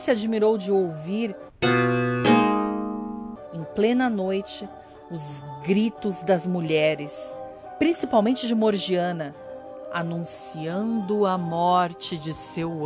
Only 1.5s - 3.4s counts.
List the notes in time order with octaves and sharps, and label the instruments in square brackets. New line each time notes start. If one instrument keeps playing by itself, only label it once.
[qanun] B2 F4 F#5
G#3 A#3 D#4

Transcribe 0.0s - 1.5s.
se admirou de ouvir,